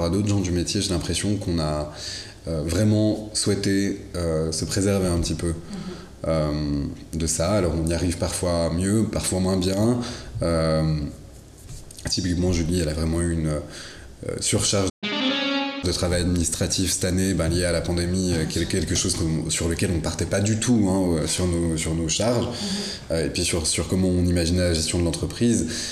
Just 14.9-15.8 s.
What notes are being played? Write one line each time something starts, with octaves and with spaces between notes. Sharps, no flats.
G#3
D4
C4
C#4